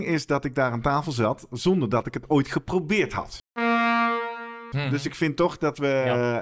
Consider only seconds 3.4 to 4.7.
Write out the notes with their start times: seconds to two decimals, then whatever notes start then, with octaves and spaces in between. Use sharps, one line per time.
3.57 A#3